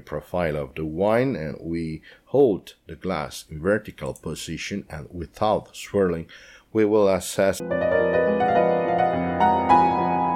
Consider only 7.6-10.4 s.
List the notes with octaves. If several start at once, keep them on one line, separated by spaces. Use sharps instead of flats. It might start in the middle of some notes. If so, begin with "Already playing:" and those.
Already playing: F2 F3 G#3 B4
F2 D5
D#5
A#4 D5
F3
B4 D#5
G#3
F#5
F5
F3 B4 D#5
F3 F5
D#5 F#5
F2
G#3 F#5 A#5
F3 G#5 B5
F3